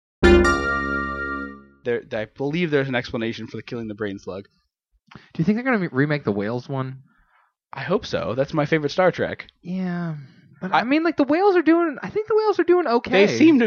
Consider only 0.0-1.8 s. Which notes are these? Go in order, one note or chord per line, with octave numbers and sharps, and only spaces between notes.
G#1 D#2 G3 F4 F#6 A6
C#2 D6 F6 A#6